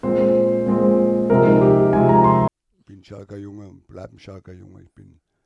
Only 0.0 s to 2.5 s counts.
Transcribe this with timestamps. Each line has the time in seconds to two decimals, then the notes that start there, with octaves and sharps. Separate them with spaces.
0.03 A#2 G#3 C4 C5
0.66 A#2 G#3 C4
1.30 C3 F3 G#3 A#4
1.46 D#4
1.61 G4
1.93 C3 F3 G#3 G#5
2.09 A#5
2.24 C6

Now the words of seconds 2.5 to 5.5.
Ich bin Schalker Junge und bleibe ein Schalker Junge. Ich bin,